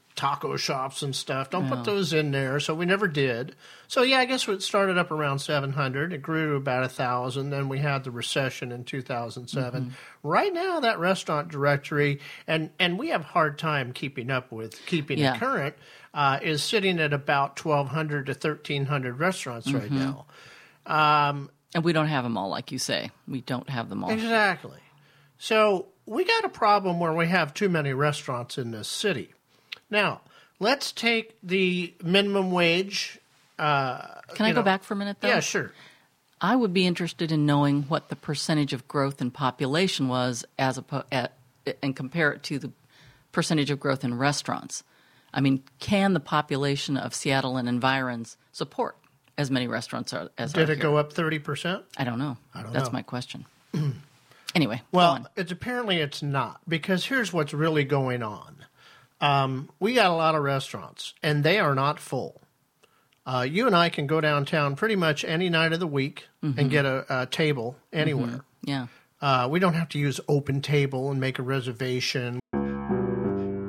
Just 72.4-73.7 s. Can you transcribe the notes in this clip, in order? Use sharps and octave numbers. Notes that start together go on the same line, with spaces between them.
C#2
B2 G3
G2